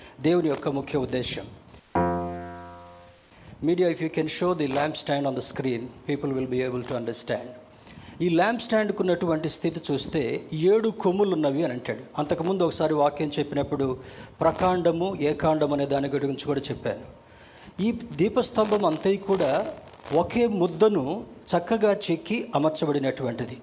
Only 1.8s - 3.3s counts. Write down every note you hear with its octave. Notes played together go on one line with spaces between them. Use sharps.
F2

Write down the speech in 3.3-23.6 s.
media if you can show the lamp stand on the screen people will be able to understand ఈ ల్యాంప్ స్టాండ్కు ఉన్నటువంటి స్థితి చూస్తే ఏడు కొమ్ములు ఉన్నవి అని అంటాడు. అంతకుముందు ఒకసారి వాక్యం చెప్పినప్పుడు ప్రకాండము ఏకాండం అనే దాని గురించి కూడా చెప్పాను. ఈ దీపస్తంభం అంతా కూడా ఒకే ముద్దను చక్కగా చెక్కి అమర్చబడినటువంటిది.